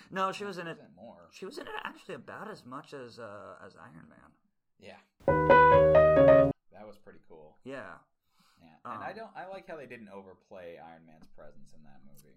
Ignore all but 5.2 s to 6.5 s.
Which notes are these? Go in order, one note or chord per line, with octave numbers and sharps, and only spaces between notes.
D#2 B4
B4
D#2 C#5
D#5
C#3 C#5
D#5